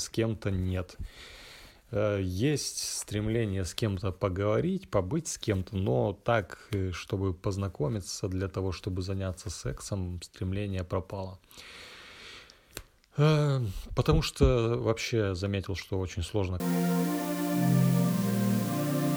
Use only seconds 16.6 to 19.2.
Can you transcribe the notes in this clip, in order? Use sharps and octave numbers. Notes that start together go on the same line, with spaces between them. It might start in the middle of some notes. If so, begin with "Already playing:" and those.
Already playing: F3 C4 F4 A#4
F3 D4 F4 D5
C3 F3 A#3 D5
A#2 G3 A#3 C5
D3 F3 C4 F4 D5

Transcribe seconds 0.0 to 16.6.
с кем-то нет. Э, есть стремление с кем-то поговорить, побыть с кем-то, но так, э, чтобы познакомиться для того, чтобы заняться сексом, стремление пропало. Э, потому что вообще заметил, что очень сложно